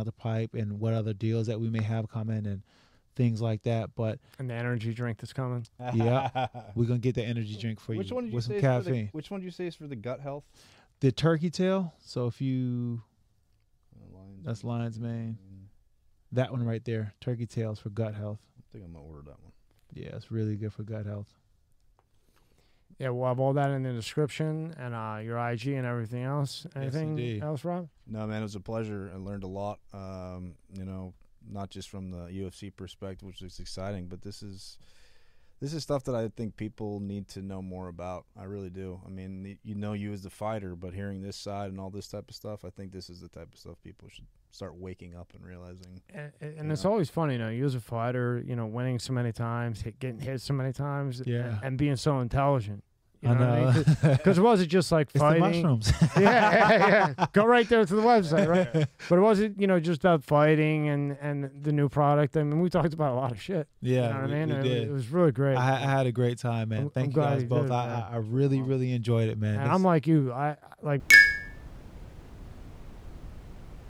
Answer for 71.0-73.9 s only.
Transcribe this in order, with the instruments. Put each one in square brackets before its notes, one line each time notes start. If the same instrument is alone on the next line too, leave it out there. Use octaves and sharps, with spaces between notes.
[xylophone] G#6 A6 C#7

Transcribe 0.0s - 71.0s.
out the pipe and what other deals that we may have coming and things like that. But and the energy drink that's coming. yeah, we're gonna get the energy drink for Which you one did you with say? some is for the, caffeine. which one do you say is for the gut health? The turkey tail. So if you, Lions. That's lion's mane. That one right there, turkey tails for gut health. I think I'm gonna order that one. Yeah, it's really good for gut health. Yeah, we'll have all that in the description and uh, your IG and everything else. Anything indeed. else, Rob? No, man, it was a pleasure. I learned a lot. Um, you know, not just from the UFC perspective, which is exciting, but this is this is stuff that I think people need to know more about. I really do. I mean, you know, you as the fighter, but hearing this side and all this type of stuff, I think this is the type of stuff people should start waking up and realizing. And, and it's Yeah. always funny, you know, you as a fighter, you know, winning so many times, hit, getting hit so many times, Yeah. and, and being so intelligent. You I know, because it wasn't just like fighting. mushrooms. yeah, yeah, yeah. Go right there to the website, right? But it wasn't, you know, just about fighting and and the new product. I mean, we talked about a lot of shit. yeah, you know what we- I mean? we It, did. it was really great. I, I had a great time, man. Thank I'm you guys you both. did, I. I I really, really enjoyed it, man. and I'm like you. I like